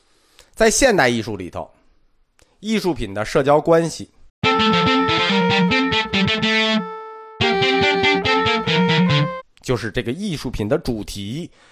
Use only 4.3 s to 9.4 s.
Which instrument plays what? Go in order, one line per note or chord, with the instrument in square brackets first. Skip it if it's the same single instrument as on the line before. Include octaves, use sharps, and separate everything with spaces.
[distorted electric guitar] C4 [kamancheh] A4
[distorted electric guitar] A3
F3
C4
E3
F3
[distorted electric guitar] G3 [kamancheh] A#4
[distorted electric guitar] G3
[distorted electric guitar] C4 [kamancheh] A4
[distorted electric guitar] A3
[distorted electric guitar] G3 [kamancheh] A4
[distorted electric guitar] A3
A3
[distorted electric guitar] A#3 [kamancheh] G4
[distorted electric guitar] C4
D4
D4
[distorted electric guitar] C4 [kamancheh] A4
[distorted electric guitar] A#3
[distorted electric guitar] E3 [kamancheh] A#4
[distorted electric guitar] E3
[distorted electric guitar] D3 [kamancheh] C5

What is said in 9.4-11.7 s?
就是这个艺术品的主题